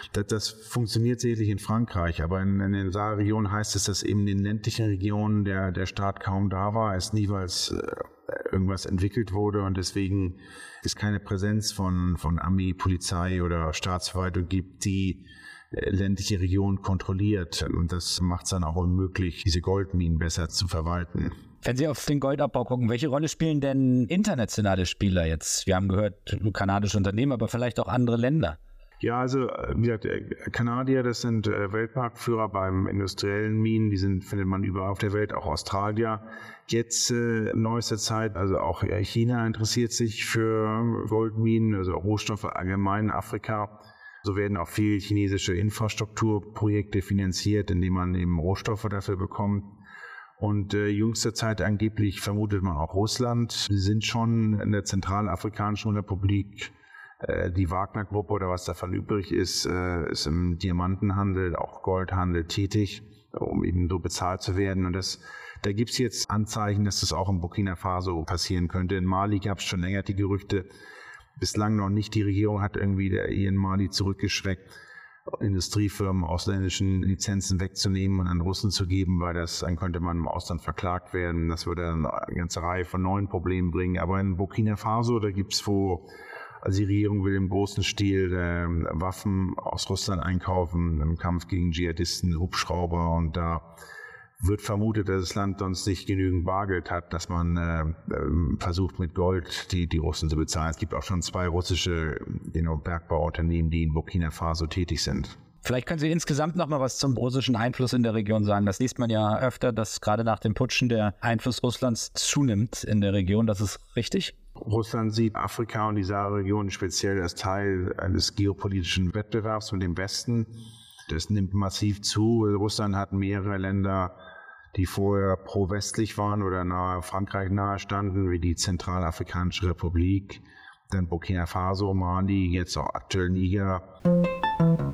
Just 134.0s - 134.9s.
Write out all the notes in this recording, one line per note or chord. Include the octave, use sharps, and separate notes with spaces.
F3
C5
A5
E3
C#2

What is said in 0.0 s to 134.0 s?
Das, das funktioniert sicherlich in Frankreich, aber in, in den Saarregionen heißt es, dass eben in den ländlichen Regionen der, der Staat kaum da war, es nie, weil es äh, irgendwas entwickelt wurde und deswegen es keine Präsenz von, von Armee, Polizei oder Staatsverwaltung gibt, die äh, ländliche Region kontrolliert. Und das macht es dann auch unmöglich, diese Goldminen besser zu verwalten. Wenn Sie auf den Goldabbau gucken, welche Rolle spielen denn internationale Spieler jetzt? Wir haben gehört, kanadische Unternehmen, aber vielleicht auch andere Länder. Ja, also wie gesagt, äh, Kanadier, das sind äh, Weltmarktführer beim industriellen Minen, die sind, findet man überall auf der Welt, auch Australier. Jetzt äh, neueste Zeit, also auch China interessiert sich für Goldminen, also Rohstoffe allgemein, Afrika. So werden auch viel chinesische Infrastrukturprojekte finanziert, indem man eben Rohstoffe dafür bekommt. Und äh, jüngster Zeit angeblich vermutet man auch Russland. Sie sind schon in der Zentralafrikanischen Republik äh, die Wagner-Gruppe oder was davon übrig ist, äh, ist im Diamantenhandel, auch Goldhandel tätig, um eben so bezahlt zu werden. Und das, da gibt's jetzt Anzeichen, dass das auch in Burkina Faso passieren könnte. In Mali gab es schon länger die Gerüchte, bislang noch nicht. Die Regierung hat irgendwie der in Mali zurückgeschreckt, Industriefirmen ausländischen Lizenzen wegzunehmen und an Russen zu geben, weil das, dann könnte man im Ausland verklagt werden. Das würde eine ganze Reihe von neuen Problemen bringen. Aber in Burkina Faso, da gibt's wo also die Regierung will im großen Stil äh, Waffen aus Russland einkaufen im Kampf gegen Dschihadisten, Hubschrauber und da wird vermutet, dass das Land sonst nicht genügend Bargeld hat, dass man äh, versucht mit Gold die, die Russen zu bezahlen. Es gibt auch schon zwei russische genau, Bergbauunternehmen, die in Burkina Faso tätig sind. Vielleicht können Sie insgesamt noch mal was zum russischen Einfluss in der Region sagen. Das liest man ja öfter, dass gerade nach dem Putschen der Einfluss Russlands zunimmt in der Region. Das ist richtig? Russland sieht Afrika und die Sahelregion speziell als Teil eines geopolitischen Wettbewerbs mit dem Westen. Das nimmt massiv zu. Russland hat mehrere Länder, die vorher pro-westlich waren oder nahe Frankreich nahe standen, wie die Zentralafrikanische Republik, dann Burkina Faso, Mali, jetzt auch aktuell Niger,